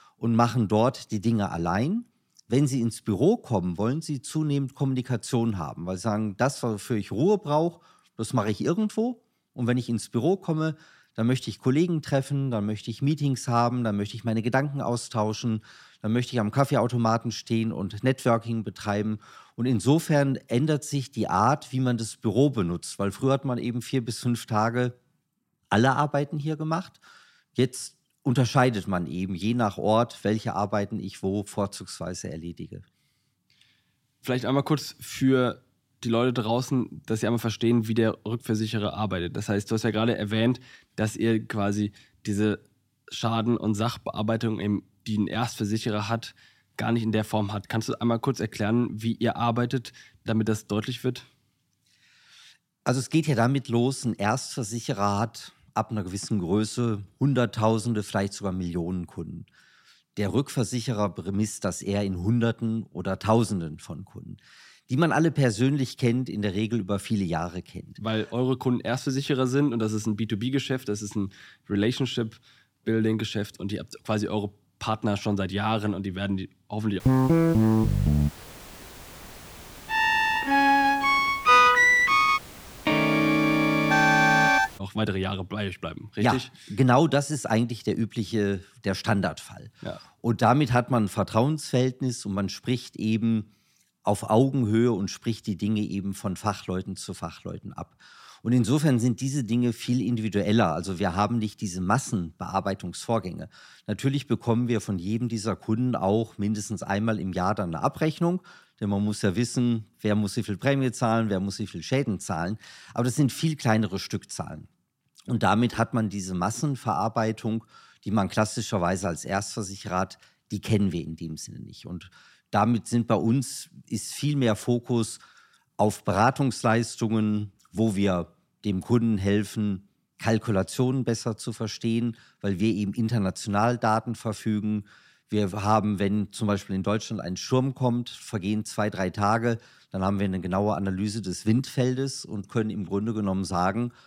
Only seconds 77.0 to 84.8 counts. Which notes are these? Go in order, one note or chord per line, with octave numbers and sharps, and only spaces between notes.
C3
E3
A2
G1
D2
A5 A#5
C#4 G#5
C#6
B4 D#6
B6
C#6 D#6
D#3 A3 C#4 D#4 D5
G5 A5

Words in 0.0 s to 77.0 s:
und machen dort die Dinge allein. Wenn sie ins Büro kommen, wollen sie zunehmend Kommunikation haben, weil sie sagen, das, wofür ich Ruhe brauche, das mache ich irgendwo. Und wenn ich ins Büro komme, dann möchte ich Kollegen treffen, dann möchte ich Meetings haben, dann möchte ich meine Gedanken austauschen, dann möchte ich am Kaffeeautomaten stehen und Networking betreiben. Und insofern ändert sich die Art, wie man das Büro benutzt, weil früher hat man eben vier bis fünf Tage alle Arbeiten hier gemacht. Jetzt unterscheidet man eben je nach Ort, welche Arbeiten ich wo vorzugsweise erledige. Vielleicht einmal kurz für die Leute draußen, dass sie einmal verstehen, wie der Rückversicherer arbeitet. Das heißt, du hast ja gerade erwähnt, dass ihr quasi diese Schaden- und Sachbearbeitung im die ein Erstversicherer hat, gar nicht in der Form hat. Kannst du einmal kurz erklären, wie ihr arbeitet, damit das deutlich wird? Also es geht ja damit los, ein Erstversicherer hat ab einer gewissen Größe Hunderttausende, vielleicht sogar Millionen Kunden. Der Rückversicherer bemisst das eher in Hunderten oder Tausenden von Kunden, die man alle persönlich kennt, in der Regel über viele Jahre kennt. Weil eure Kunden Erstversicherer sind und das ist ein B2B-Geschäft, das ist ein Relationship-Building-Geschäft und ihr habt quasi eure Partner schon seit Jahren und die werden die hoffentlich